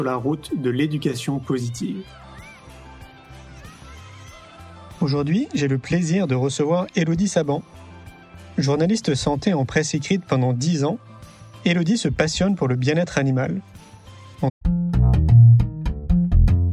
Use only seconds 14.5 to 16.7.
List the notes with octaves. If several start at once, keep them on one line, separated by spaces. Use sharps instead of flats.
F3
B1
D#2
A#2
D#3
D2
F3
E1
F2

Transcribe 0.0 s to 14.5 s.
la route de l'éducation positive. Aujourd'hui, j'ai le plaisir de recevoir Elodie Saban. Journaliste santé en presse écrite pendant 10 ans, Elodie se passionne pour le bien-être animal. En